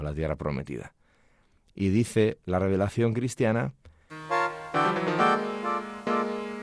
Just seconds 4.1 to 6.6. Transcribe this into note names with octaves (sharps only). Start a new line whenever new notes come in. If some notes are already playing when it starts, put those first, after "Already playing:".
Already playing: D#3
F4 A#4 C#5 F5 A5
D3 E3 F#4 A4 D5 G5
F3 G3
E3 F#3
D#3 F3
G#3 A#3 F#4 A4 D5 G5
F4 A4 D5
G#3 A#3 F4 A4 D5